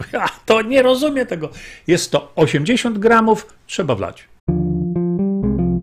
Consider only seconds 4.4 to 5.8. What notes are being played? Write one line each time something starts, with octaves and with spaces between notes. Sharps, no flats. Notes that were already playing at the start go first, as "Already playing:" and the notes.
D#2 D3 F3
F3
G3
C2 C3 G#3
F3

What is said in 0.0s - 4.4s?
Ja to nie rozumiem tego. Jest to 80 gramów, trzeba wlać.